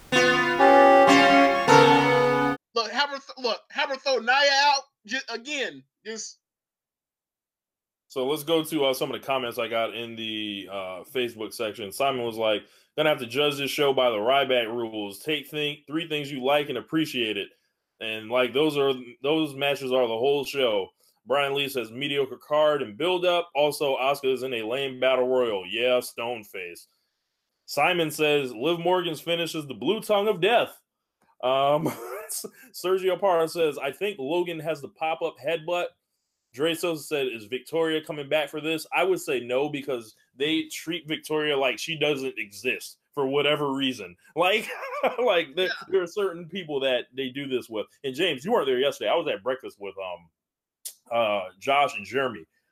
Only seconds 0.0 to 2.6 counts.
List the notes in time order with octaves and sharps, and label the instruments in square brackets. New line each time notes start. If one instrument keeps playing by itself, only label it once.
[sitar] B3 F4
[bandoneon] C#4 G4
[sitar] G3 C#4 [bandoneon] F4 C#5 C6
[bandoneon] C#6
[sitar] C#3 B3 [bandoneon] A4 A#4
[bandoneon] F#5